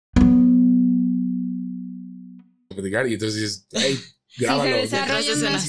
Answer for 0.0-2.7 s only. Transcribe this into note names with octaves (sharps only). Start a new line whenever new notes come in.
F#3 B3